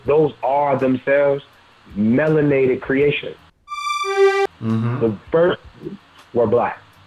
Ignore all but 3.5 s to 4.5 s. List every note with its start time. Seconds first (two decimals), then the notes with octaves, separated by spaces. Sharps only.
3.67 D6
4.03 G4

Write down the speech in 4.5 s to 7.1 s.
Mm-hmm. The first were black.